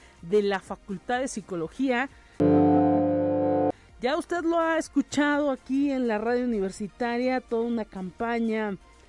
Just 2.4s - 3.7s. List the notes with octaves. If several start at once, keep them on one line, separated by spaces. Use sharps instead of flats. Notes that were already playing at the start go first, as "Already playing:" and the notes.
Already playing: G2 D3 F3
C4
C4
A3